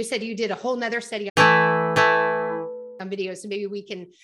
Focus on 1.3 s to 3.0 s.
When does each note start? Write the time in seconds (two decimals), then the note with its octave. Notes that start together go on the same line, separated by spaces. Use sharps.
1.37 E3 A3 E4
1.96 E3 A3 E4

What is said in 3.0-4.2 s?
on video, so maybe we can